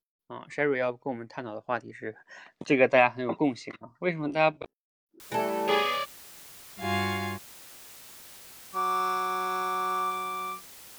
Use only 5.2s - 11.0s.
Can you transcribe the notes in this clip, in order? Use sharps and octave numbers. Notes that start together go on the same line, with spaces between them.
E3 G3 A3 A4
B3 G#4 C#5 D5
G2 F4 F#4 F5 G#5
F#3 D6